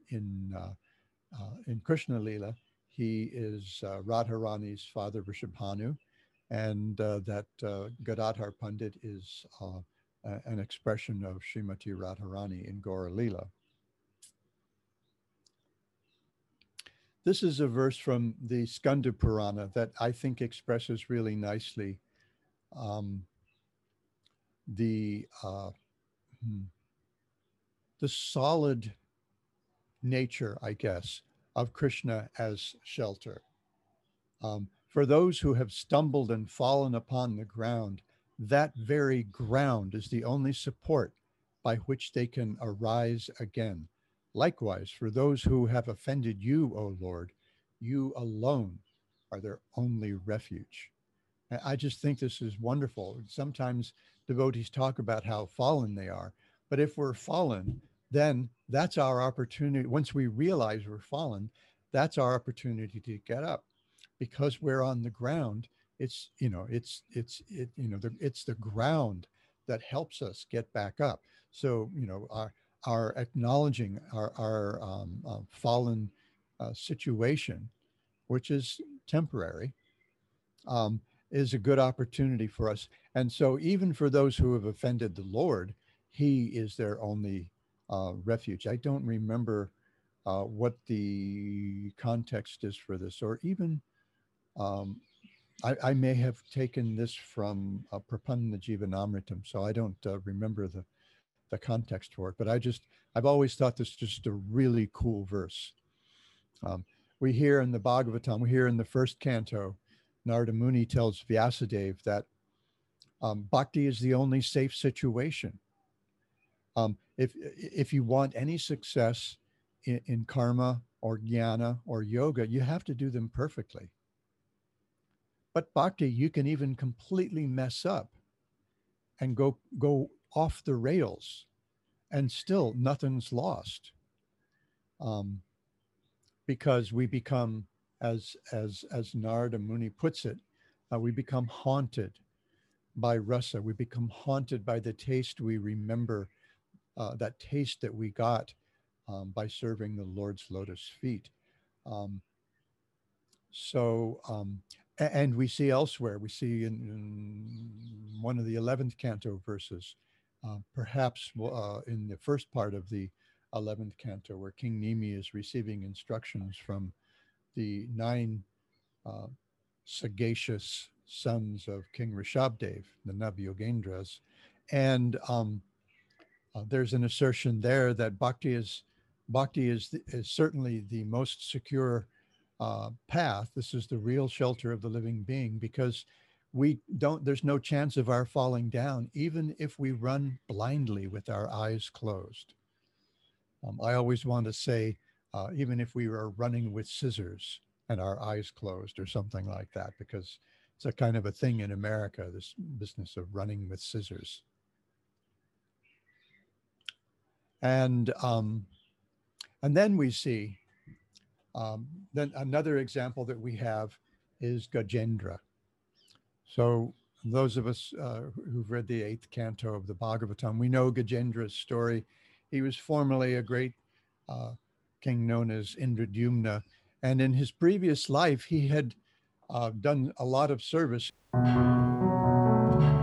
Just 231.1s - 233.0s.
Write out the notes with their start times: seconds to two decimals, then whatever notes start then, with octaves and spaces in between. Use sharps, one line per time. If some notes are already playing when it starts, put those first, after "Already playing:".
231.33 B2
231.56 B2
231.78 B2
232.01 F#3
232.23 B2
232.45 A3
232.68 D2